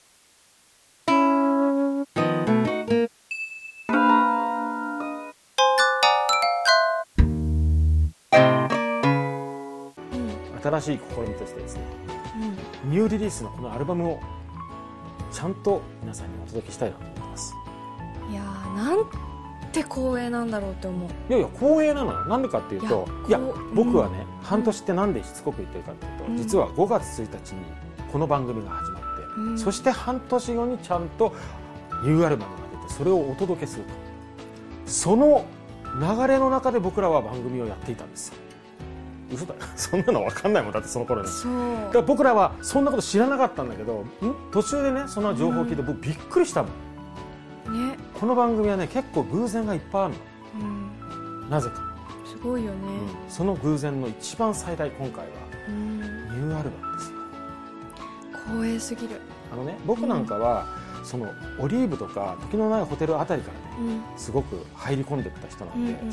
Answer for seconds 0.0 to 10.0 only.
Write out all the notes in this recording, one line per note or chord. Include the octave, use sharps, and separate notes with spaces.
C#4 E4
D#3 F3 B3 D#5
B2 A3
D#4 F#4
A#3 A#4
E7
A#3 D4 B4 F5
A#5
D#5
C5 G#5 C6
D6 F#6 A6
D5 F#5 G#5 A#5 D6 D#6
E6 D7
F5
E5 C6 F#6 G6
D#2
A2 C3 C#4 C5 D#5 G5
A#3 C#5 D5
C#3 B4